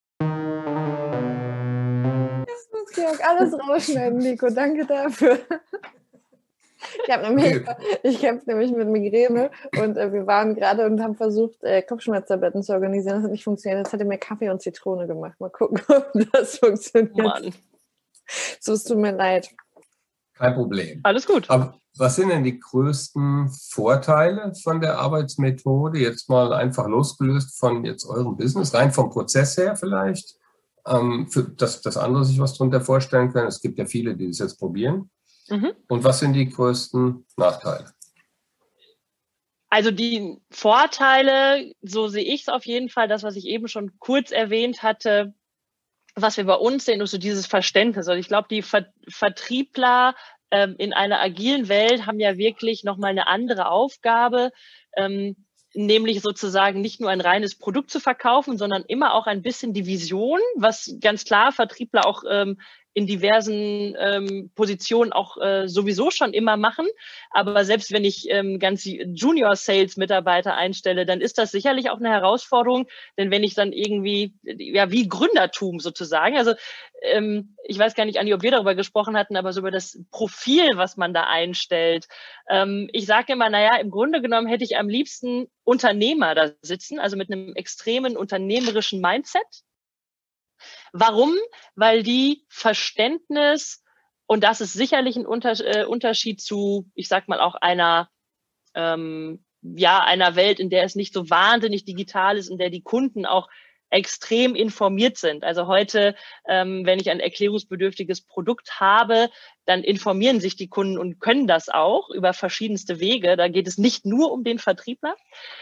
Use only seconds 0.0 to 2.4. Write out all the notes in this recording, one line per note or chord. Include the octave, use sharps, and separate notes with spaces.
D#3
D3
D#3
D3
B2
C3